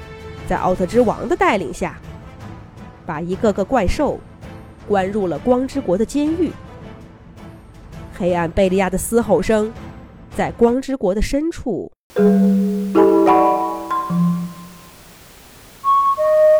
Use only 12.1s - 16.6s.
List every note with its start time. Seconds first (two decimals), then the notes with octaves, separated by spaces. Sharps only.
12.16 G3 G#4 B4
12.95 E4 G4 A4 D#5 G#5 B5
13.26 D5 D#5 F#5 G#5 B5 C#6
13.91 C6
14.10 F3
15.85 C#6
16.18 D#5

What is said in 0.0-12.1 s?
在奥特之王的带领下，把一个个怪兽关入了光之国的监狱。黑暗贝利亚的嘶吼声在光之国的深处